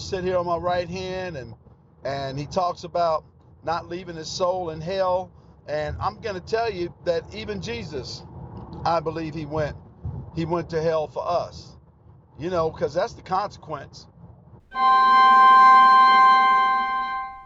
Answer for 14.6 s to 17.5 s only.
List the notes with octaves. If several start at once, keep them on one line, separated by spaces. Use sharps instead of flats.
G5 C6